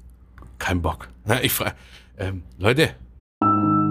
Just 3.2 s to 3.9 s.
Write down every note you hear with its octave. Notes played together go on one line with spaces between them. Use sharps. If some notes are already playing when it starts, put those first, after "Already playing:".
G#2 E6
D#3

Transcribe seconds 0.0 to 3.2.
kein Bock. Ich frage, ähm, Leute,